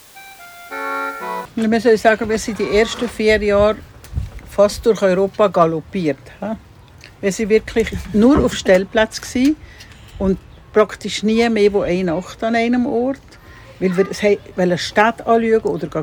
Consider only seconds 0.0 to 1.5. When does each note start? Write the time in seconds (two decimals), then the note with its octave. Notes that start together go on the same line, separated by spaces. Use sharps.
0.16 G5
0.39 F5
0.71 C#4 F#4 A4 G5
1.21 F#3 A3 B4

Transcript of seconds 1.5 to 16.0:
Ich soll sagen, wir sind die ersten vier Jahre fast durch Europa galoppiert. Wir sind wirklich nur auf Stellplätzen und praktisch nie mehr wo eine Nacht an einem Ort. Weil wir eine Stadt anschauen oder